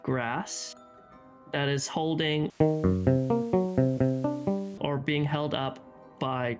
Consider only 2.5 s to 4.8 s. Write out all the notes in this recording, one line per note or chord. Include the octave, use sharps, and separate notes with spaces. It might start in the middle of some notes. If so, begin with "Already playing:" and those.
D#3
F#2
C3
A#3
F#3
C3
C3
D4
G3